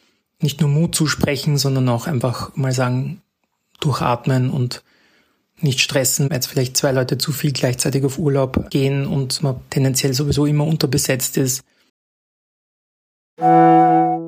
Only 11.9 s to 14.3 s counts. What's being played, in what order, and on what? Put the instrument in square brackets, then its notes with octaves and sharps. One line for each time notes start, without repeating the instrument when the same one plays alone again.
[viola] E3 [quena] F#5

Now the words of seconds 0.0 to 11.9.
nicht nur Mut zusprechen, sondern auch einfach mal sagen, durchatmen und nicht stressen, jetzt vielleicht zwei Leute zu viel gleichzeitig auf Urlaub gehen und man tendenziell sowieso immer unterbesetzt ist.